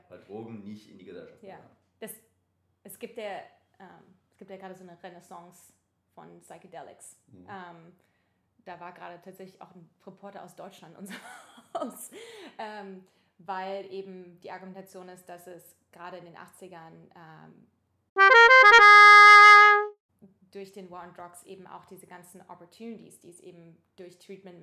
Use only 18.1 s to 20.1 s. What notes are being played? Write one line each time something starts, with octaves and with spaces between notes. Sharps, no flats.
G4
C5
A#4
C5
G#4
A#4
G#4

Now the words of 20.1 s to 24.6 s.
durch den War on Drugs eben auch diese ganzen Opportunities, die es eben durch Treatment